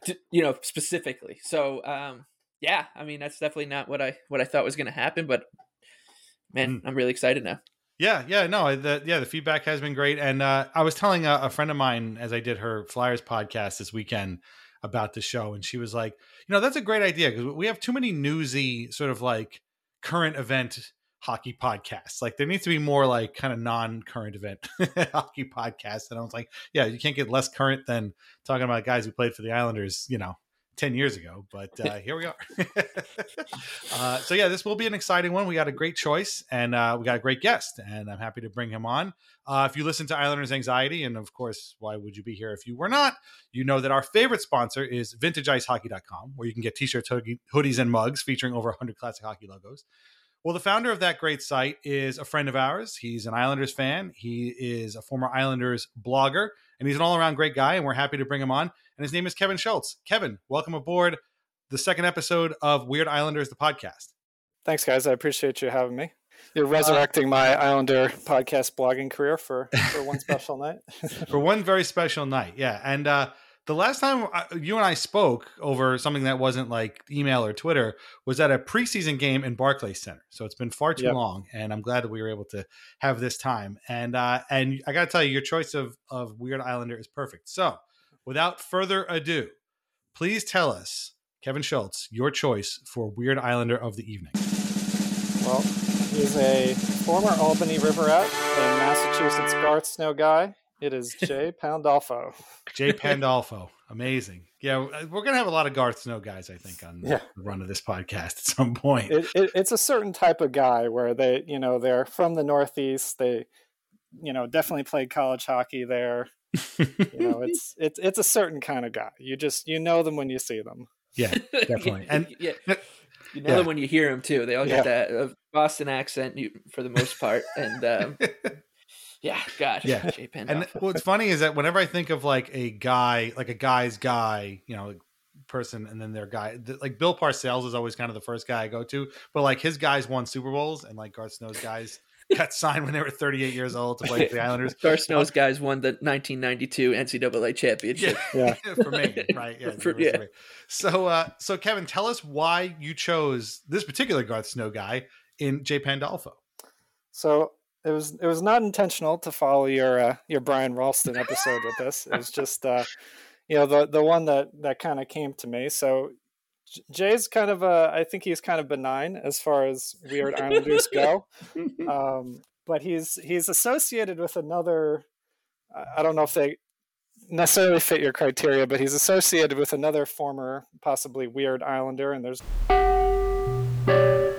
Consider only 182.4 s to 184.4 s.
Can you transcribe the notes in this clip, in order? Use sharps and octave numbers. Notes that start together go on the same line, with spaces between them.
D1
F#1 G4 F#5
B2
G4 C#5 D5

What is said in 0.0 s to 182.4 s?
To, you know specifically. So um, yeah, I mean that's definitely not what I what I thought was going to happen, but man, mm. I'm really excited now. Yeah, yeah, no, the yeah, the feedback has been great, and uh, I was telling a, a, friend of mine as I did her Flyers podcast this weekend about the show, and she was like, you know, that's a great idea because we have too many newsy sort of like current event hockey podcasts. Like there needs to be more like kind of non-current event hockey podcasts. And I was like, yeah, you can't get less current than talking about guys who played for the Islanders, you know, 10 years ago, but uh, here we are. uh, so, yeah, this will be an exciting one. We got a great choice and uh, we got a great guest, and I'm happy to bring him on. Uh, if you listen to Islanders Anxiety, and of course, why would you be here if you were not? You know that our favorite sponsor is VintageIceHockey.com, where you can get t shirts, hoodies, and mugs featuring over 100 classic hockey logos. Well, the founder of that great site is a friend of ours. He's an Islanders fan. He is a former Islanders blogger, and he's an all around great guy. And we're happy to bring him on. And his name is Kevin Schultz. Kevin, welcome aboard the second episode of Weird Islanders, the podcast. Thanks, guys. I appreciate you having me. You're resurrecting uh, my Islander podcast blogging career for, for one special night. for one very special night, yeah. And uh, the last time you and I spoke over something that wasn't like email or Twitter was at a preseason game in Barclays Center. So it's been far too yep. long, and I'm glad that we were able to have this time. And uh, and I got to tell you, your choice of of Weird Islander is perfect. So without further ado, please tell us, Kevin Schultz, your choice for Weird Islander of the evening. Well, he's a former Albany River Rat, a Massachusetts Garth Snow guy it is Jay Pandolfo. Jay Pandolfo. Amazing. Yeah, uh, we're going to have a lot of Garth Snow guys, I think, on the run of this podcast at some point. It, it, it's a certain type of guy where they, you know, they're from the Northeast. They you know, definitely played college hockey there. You know, it's it's it's a certain kind of guy. You just you know them when you see them. Yeah, definitely. and yeah. You know Yeah. them when you hear them too. They all Yeah. get that uh, Boston accent you, for the most part, and um, yeah, God, Yeah. And Pandolfo. what's funny is that whenever I think of like a guy, like a guy's guy, you know, person, and then their guy, like Bill Parcells is always kind of the first guy I go to. But like his guys won Super Bowls, and like Garth Snow's guys got signed when they were 38 years old to play for the Islanders. Gar Snow's guys won the 1992 NCAA championship. Yeah. for me, right? Yeah, For- yeah. for me. So, uh, so Kevin, tell us why you chose this particular Garth Snow guy in Jay Pandolfo. So it was it was not intentional to follow your uh, your Brian Rolston episode with this. It was just uh, you know the the one that that kind of came to me. So J- Jay's kind of a I think he's kind of benign as far as weird Islanders go, um, but he's he's associated with another. I don't know if they necessarily fit your criteria, but he's associated with another former possibly weird Islander, and there's